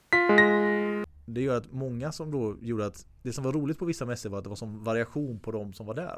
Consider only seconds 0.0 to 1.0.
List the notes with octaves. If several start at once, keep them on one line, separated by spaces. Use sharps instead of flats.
F4 B6
G#3
A#6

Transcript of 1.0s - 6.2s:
det gör att många som då gjorde att det som var roligt på vissa mässor var att det var som variation på de som var där.